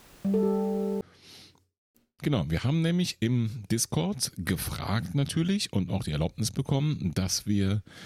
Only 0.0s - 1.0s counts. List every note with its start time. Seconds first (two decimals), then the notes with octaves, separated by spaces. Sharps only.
0.25 G3
0.34 A4
0.43 G4